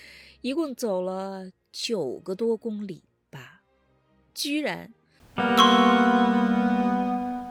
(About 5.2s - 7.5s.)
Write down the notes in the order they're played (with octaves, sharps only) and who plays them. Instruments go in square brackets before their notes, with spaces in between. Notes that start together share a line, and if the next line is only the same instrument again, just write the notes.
[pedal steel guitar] G3 A#3 [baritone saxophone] B3
[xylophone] C6 C#6 E6